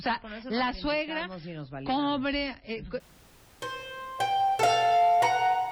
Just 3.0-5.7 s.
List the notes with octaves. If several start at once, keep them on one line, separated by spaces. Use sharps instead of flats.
C5
G5
A4 F5
F#5 A#5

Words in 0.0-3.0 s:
O sea, la suegra cobre, eh,